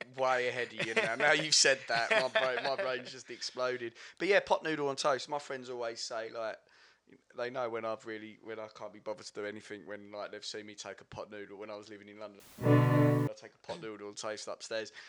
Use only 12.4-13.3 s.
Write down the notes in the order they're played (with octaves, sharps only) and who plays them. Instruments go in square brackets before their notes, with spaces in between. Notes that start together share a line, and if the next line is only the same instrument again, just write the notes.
[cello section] B2 D3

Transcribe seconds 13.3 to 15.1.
I take a pot noodle and taste upstairs,